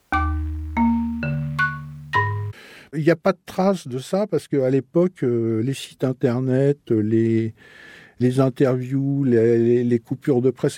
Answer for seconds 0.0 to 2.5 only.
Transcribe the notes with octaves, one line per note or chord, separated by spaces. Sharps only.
D#2 D6
A#3
D3
C#6 F#6
G#2 B5 A#6